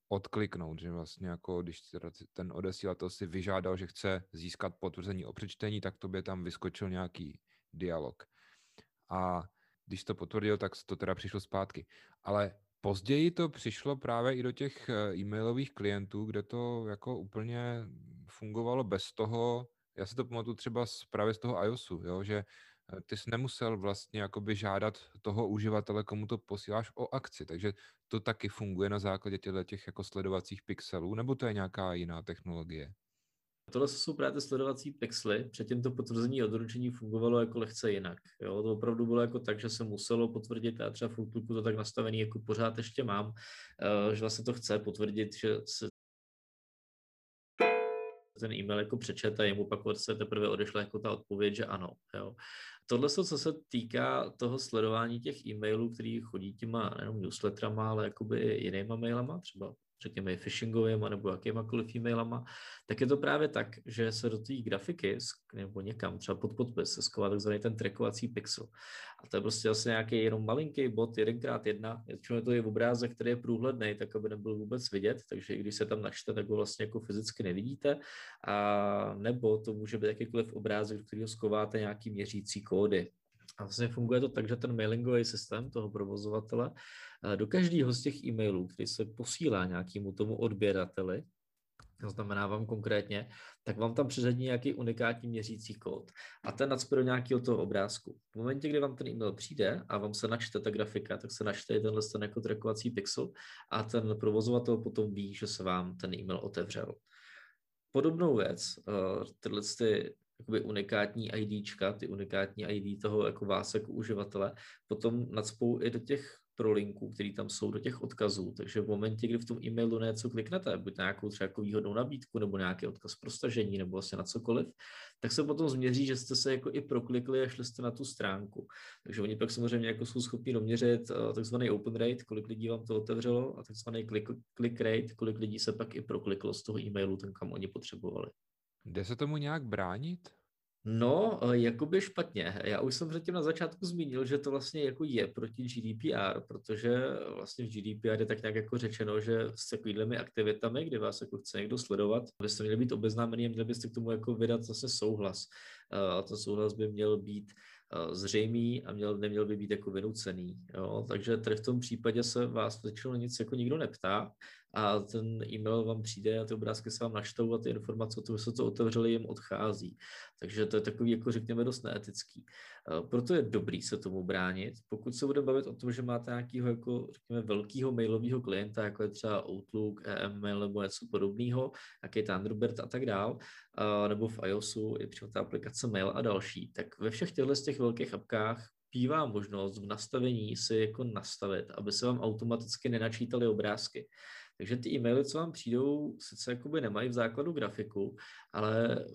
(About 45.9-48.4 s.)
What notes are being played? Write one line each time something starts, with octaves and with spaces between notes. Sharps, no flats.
A4 B4 F5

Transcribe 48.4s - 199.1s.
ten e-mail jako přečet a jemu pak se teprve odešla jako ta odpověď, že ano. Jo? Tohle, co se týká toho sledování těch e-mailů, který chodí těma nejenom newsletterama, ale jakoby i jinýma mailama, třeba řekněme phishingovými nebo jakýmakoliv e-mailama, tak je to právě tak, že se do té grafiky nebo někam, třeba pod podpis, se sková takzvaný ten trackovací pixel. A to je prostě asi nějaký jenom malinký bod, jedenkrát jedna. Většinou to je obrázek, který je průhledný, tak aby nebyl vůbec vidět, takže i když se tam načte, tak ho vlastně jako fyzicky nevidíte. A nebo to může být jakýkoliv obrázek, do kterého skováte nějaký měřící kódy. A vlastně funguje to tak, že ten mailingový systém toho provozovatele eh, do každého z těch e-mailů, který se posílá nějakému tomu odběrateli, to znamená vám konkrétně, tak vám tam přiřadí nějaký unikátní měřící kód a ten nacpe do nějakého toho obrázku. V momentě, kdy vám ten e-mail přijde a vám se načte ta grafika, tak se načte tenhle ten jako trackovací pixel a ten provozovatel potom ví, že se vám ten e-mail otevřel. Podobnou věc, eh, tyhle ty jakoby unikátní IDčka, ty unikátní ID toho jako vás jako uživatele, potom nadspou i do těch prolinků, které tam jsou do těch odkazů. Takže v momentě, kdy v tom e-mailu něco kliknete, buď na nějakou třeba jako výhodnou nabídku, nebo nějaký odkaz pro stažení, nebo vlastně na cokoliv, tak se potom změří, že jste se jako i proklikli a šli jste na tu stránku. Takže oni pak samozřejmě jako jsou schopni doměřit uh, takzvaný open rate, kolik lidí vám to otevřelo, a takzvaný click, click rate, kolik lidí se pak i prokliklo z toho e-mailu, ten kam oni potřebovali. Jde se tomu nějak bránit? No, eh, jakoby špatně. Já už jsem předtím na začátku zmínil, že to vlastně jako je proti GDPR, protože vlastně v GDPR je tak nějak jako řečeno, že s takovými aktivitami, kdy vás jako chce někdo sledovat, byste měli být obeznámení a měli byste k tomu jako vydat zase souhlas. Eh, a ten souhlas by měl být Eh, zřejmý a měl, neměl by být jako vynucený. Jo? Takže tady v tom případě se vás většinou nic jako nikdo neptá a ten e-mail vám přijde a ty obrázky se vám naštou a ty informace o tom, že se to otevřeli, jim odchází. Takže to je takový, jako řekněme, dost neetický. Eh, proto je dobrý se tomu bránit. Pokud se bude bavit o tom, že máte nějakého, jako, řekněme, velkého mailového klienta, jako je třeba Outlook, e-mail nebo něco podobného, jaký Thunderbird a tak dál, eh, nebo v iOSu je přímo ta aplikace Mail a další, tak ve všech těchto těch velkých apkách bývá možnost v nastavení si jako nastavit, aby se vám automaticky nenačítaly obrázky. Takže ty e-maily, co vám přijdou, sice jakoby nemají v základu grafiku, ale